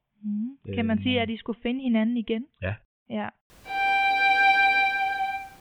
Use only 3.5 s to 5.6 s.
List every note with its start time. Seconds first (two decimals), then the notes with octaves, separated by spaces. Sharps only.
3.70 G5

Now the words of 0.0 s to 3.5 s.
Mm. Kan man Øhm. sige, at I skulle finde hinanden igen? Ja. Ja,